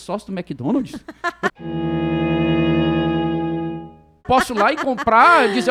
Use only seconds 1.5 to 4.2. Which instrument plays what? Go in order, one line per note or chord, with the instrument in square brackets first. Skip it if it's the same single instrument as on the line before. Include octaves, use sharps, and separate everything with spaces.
[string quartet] D#2 G#4 [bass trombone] E3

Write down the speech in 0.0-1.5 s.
sócio do McDonald's? eu